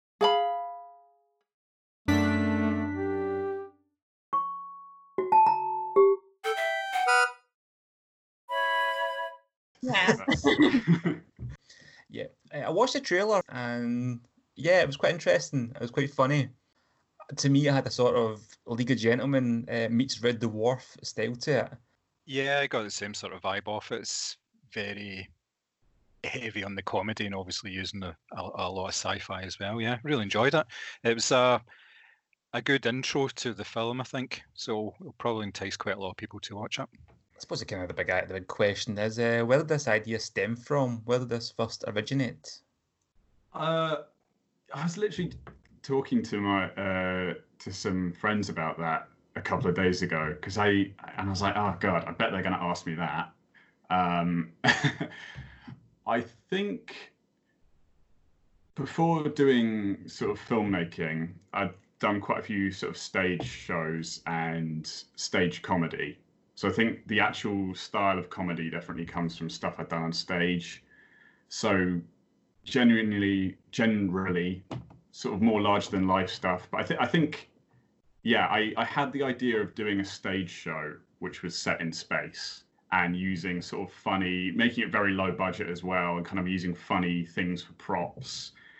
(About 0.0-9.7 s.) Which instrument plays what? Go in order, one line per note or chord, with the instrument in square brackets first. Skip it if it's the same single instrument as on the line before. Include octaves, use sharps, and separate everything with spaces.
[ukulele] G#4 F5 B5
[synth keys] F#2 D4 B6 [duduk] A3
[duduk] G4
[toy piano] C#6
F#4
A5
A#5
G4
[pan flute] A4 [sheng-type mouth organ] G5
[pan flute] E5
F#5
[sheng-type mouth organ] B4 D#6 F6
[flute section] C#5 E5 B5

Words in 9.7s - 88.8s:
Yeah. Yeah, uh, I watched the trailer and yeah, it was quite interesting. It was quite funny. To me, it had a sort of League of Gentlemen uh, meets Red Dwarf style to it. Yeah, I got the same sort of vibe off. It's very heavy on the comedy and obviously using a, a, a lot of sci-fi as well. Yeah, really enjoyed it. It was a a good intro to the film, I think. So it'll probably entice quite a lot of people to watch it. I suppose the kind of the big, the big question is, uh, where did this idea stem from? Where did this first originate? Uh, I was literally talking to my uh, to some friends about that a couple of days ago because I and I was like, oh god, I bet they're going to ask me that. Um, I think before doing sort of filmmaking, I'd done quite a few sort of stage shows and stage comedy. So I think the actual style of comedy definitely comes from stuff I'd done on stage. So genuinely generally sort of more larger than life stuff. But i think i think yeah I, I had the idea of doing a stage show which was set in space and using sort of funny making it very low budget as well and kind of using funny things for props